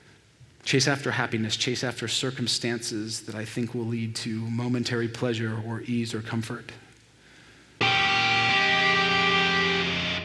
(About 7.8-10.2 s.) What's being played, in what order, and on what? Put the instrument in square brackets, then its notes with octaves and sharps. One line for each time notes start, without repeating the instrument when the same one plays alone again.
[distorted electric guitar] A#2 C#4 [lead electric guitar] G4 G5
[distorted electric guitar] F2 G#3